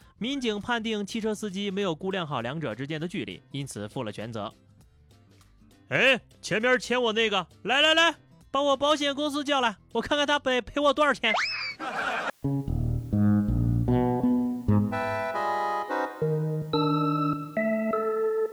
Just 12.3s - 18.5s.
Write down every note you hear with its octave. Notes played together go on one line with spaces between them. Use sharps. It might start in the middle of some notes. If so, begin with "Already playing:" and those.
C#3
D#1
G#2
A#1
B2
B3
G#2
B4 E5 G5 A5
G3 F4 G#4 D#5 G#5 B5
C#4 D#4 F#4 B4 C5
D#3
D#3 D4 E6
A3 E5
A4